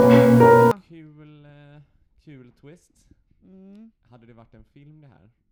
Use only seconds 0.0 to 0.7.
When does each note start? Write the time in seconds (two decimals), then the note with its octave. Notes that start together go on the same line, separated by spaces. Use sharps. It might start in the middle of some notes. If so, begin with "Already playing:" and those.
Already playing: B2 A#3 C#4 B4
0.40 A#4